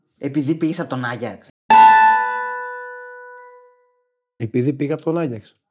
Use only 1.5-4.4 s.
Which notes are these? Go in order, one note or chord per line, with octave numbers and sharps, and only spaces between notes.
B4 A5